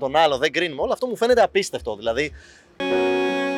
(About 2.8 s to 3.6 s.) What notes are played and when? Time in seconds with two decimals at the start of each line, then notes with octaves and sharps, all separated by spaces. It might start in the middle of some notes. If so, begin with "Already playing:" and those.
Already playing: F#3 C#4
2.90 B3 F#4 A#4 C#5
3.28 F#3